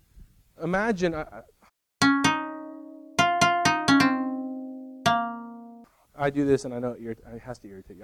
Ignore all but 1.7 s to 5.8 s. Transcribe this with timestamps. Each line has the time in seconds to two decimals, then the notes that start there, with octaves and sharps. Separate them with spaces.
2.02 C#4
2.24 D#4
3.19 F4
3.41 F4
3.65 D#4
3.88 C#4
4.00 C4
5.06 A#3